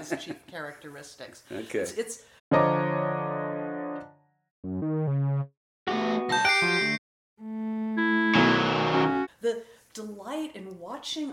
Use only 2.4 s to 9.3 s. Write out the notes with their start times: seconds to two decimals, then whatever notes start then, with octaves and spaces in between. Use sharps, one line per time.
2.51 D3 F3 C#5 D#5 A#5 D6
4.64 F#2
4.82 D#3
5.07 C#3
5.88 A3 B3 F#4 G4
6.29 C2 A5 G6 A#6
6.45 G4 G5 F#6 C7 D7
6.62 F3 F#3 F4
6.81 D3 A3
7.42 A3
7.97 E4
8.35 B1 D#3 F#3
8.93 C#4 F#4